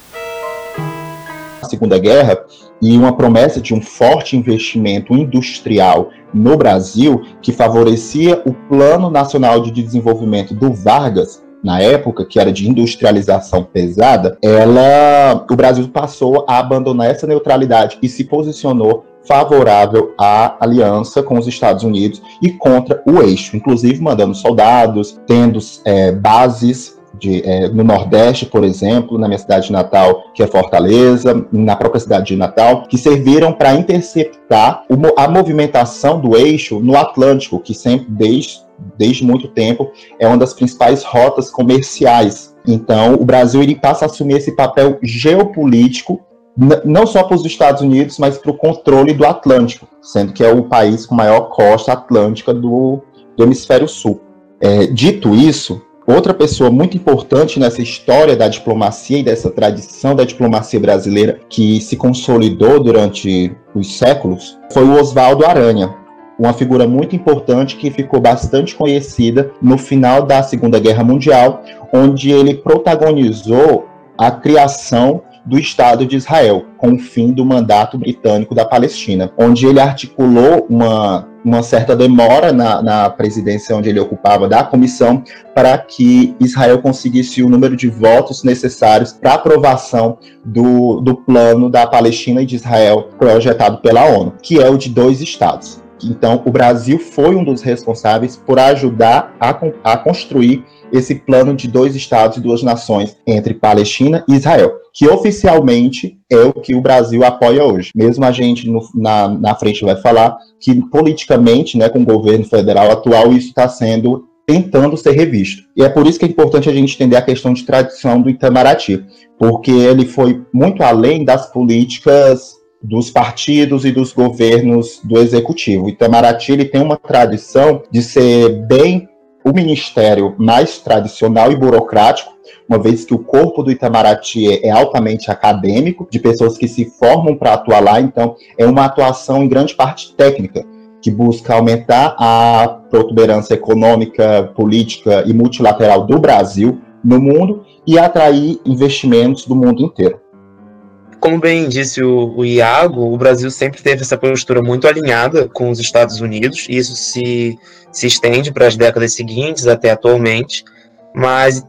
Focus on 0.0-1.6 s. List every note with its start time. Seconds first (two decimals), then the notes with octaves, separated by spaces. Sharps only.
0.11 A#4 E5
0.42 D#5 C6
0.74 D#3 E4 G#4
1.26 D#4 B5 G#6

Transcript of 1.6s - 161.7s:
Segunda Guerra e uma promessa de um forte investimento industrial no Brasil, que favorecia o Plano Nacional de Desenvolvimento do Vargas, na época, que era de industrialização pesada, ela, o Brasil passou a abandonar essa neutralidade e se posicionou favorável à aliança com os Estados Unidos e contra o eixo, inclusive mandando soldados, tendo é, bases de, é, no Nordeste, por exemplo, na minha cidade de Natal, que é Fortaleza, na própria cidade de Natal, que serviram para interceptar o, a movimentação do eixo no Atlântico, que sempre, desde, desde muito tempo, é uma das principais rotas comerciais. Então, o Brasil ele passa a assumir esse papel geopolítico não só para os Estados Unidos, mas para o controle do Atlântico, sendo que é o país com maior costa atlântica do, do hemisfério sul. É, dito isso, outra pessoa muito importante nessa história da diplomacia e dessa tradição da diplomacia brasileira que se consolidou durante os séculos foi o Oswaldo Aranha, uma figura muito importante que ficou bastante conhecida no final da Segunda Guerra Mundial, onde ele protagonizou a criação do Estado de Israel, com o fim do mandato britânico da Palestina, onde ele articulou uma, uma certa demora na, na presidência onde ele ocupava da comissão para que Israel conseguisse o número de votos necessários para aprovação do, do plano da Palestina e de Israel projetado pela ONU, que é o de dois estados. Então, o Brasil foi um dos responsáveis por ajudar a, a construir esse plano de dois estados e duas nações entre Palestina e Israel, que oficialmente é o que o Brasil apoia hoje. Mesmo a gente no, na, na frente vai falar que politicamente, né, com o governo federal atual, isso está sendo tentando ser revisto. E é por isso que é importante a gente entender a questão de tradição do Itamaraty, porque ele foi muito além das políticas dos partidos e dos governos do executivo. Itamaraty ele tem uma tradição de ser bem o ministério mais tradicional e burocrático, uma vez que o corpo do Itamaraty é altamente acadêmico, de pessoas que se formam para atuar lá, então é uma atuação em grande parte técnica, que busca aumentar a protuberância econômica, política e multilateral do Brasil no mundo e atrair investimentos do mundo inteiro. Como bem disse o, o, Iago, o Brasil sempre teve essa postura muito alinhada com os Estados Unidos, e isso se, se estende para as décadas seguintes, até atualmente. Mas